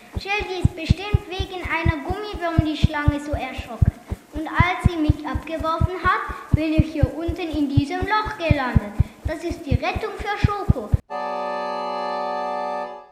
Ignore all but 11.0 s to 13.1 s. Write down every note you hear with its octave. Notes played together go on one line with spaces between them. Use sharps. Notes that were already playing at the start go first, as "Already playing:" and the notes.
F#3 B3 G#4 D5 A5